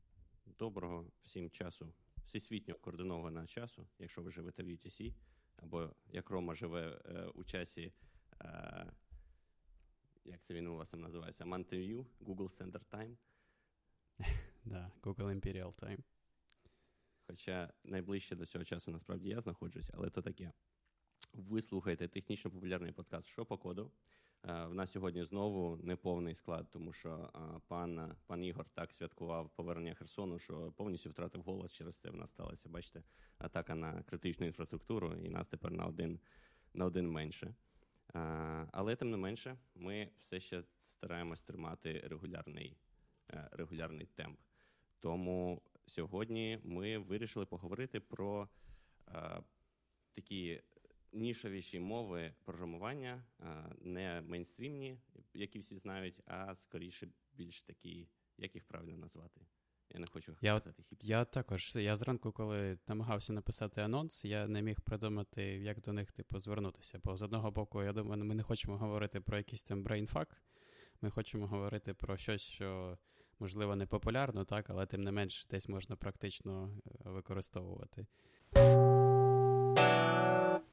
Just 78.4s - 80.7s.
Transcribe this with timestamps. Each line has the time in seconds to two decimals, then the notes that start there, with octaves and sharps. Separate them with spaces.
78.56 B2 G4 C#5
79.76 E3 F#3 D4